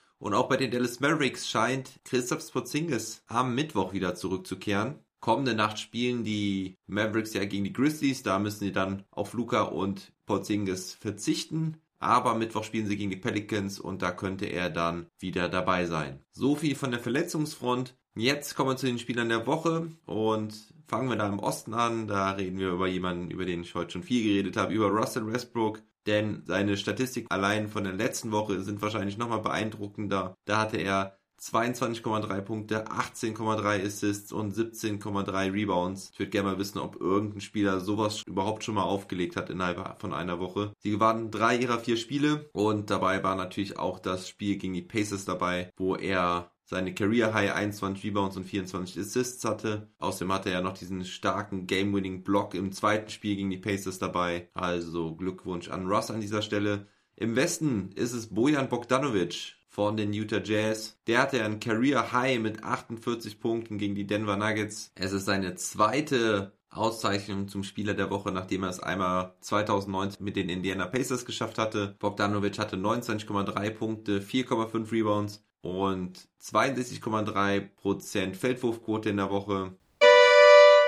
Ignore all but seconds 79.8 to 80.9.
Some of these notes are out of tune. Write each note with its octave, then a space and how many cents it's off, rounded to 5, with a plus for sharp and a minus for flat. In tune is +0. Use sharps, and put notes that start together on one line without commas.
B4 +0 D5 +0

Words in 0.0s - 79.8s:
Und auch bei den Dallas Mavericks scheint Christoph Sporzingis am Mittwoch wieder zurückzukehren. Kommende Nacht spielen die Mavericks ja gegen die Grizzlies. Da müssen sie dann auf Luca und Porzingis verzichten. Aber Mittwoch spielen sie gegen die Pelicans und da könnte er dann wieder dabei sein. So viel von der Verletzungsfront. Jetzt kommen wir zu den Spielern der Woche und fangen wir da im Osten an. Da reden wir über jemanden, über den ich heute schon viel geredet habe, über Russell Westbrook. Denn seine Statistik allein von der letzten Woche sind wahrscheinlich nochmal beeindruckender. Da hatte er 22,3 Punkte, 18,3 Assists und 17,3 Rebounds. Ich würde gerne mal wissen, ob irgendein Spieler sowas überhaupt schon mal aufgelegt hat innerhalb von einer Woche. Sie gewannen drei ihrer vier Spiele und dabei war natürlich auch das Spiel gegen die Pacers dabei, wo er seine Career High 21 Rebounds und 24 Assists hatte. Außerdem hatte er noch diesen starken Game-Winning Block im zweiten Spiel gegen die Pacers dabei. Also Glückwunsch an Ross an dieser Stelle. Im Westen ist es Bojan Bogdanovic von den Utah Jazz. Der hatte ein Career High mit 48 Punkten gegen die Denver Nuggets. Es ist seine zweite Auszeichnung zum Spieler der Woche, nachdem er es einmal 2019 mit den Indiana Pacers geschafft hatte. Bogdanovic hatte 29,3 Punkte, 4,5 Rebounds, und 62,3% Feldwurfquote in der Woche.